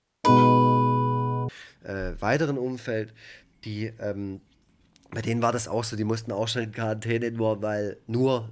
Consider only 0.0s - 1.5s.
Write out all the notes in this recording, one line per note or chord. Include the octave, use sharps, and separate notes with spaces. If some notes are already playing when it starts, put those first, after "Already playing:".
B2 G#3 B3 D#4 B4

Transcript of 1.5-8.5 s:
äh, weiteren Umfeld, die, ähm, bei denen war das auch so, die mussten auch schon in Quarantäne, nur weil, nur